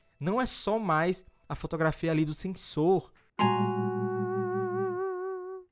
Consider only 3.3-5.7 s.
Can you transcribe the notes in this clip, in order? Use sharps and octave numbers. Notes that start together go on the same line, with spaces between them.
A#2 G3 G#3 F#4 G#5 A#5 C6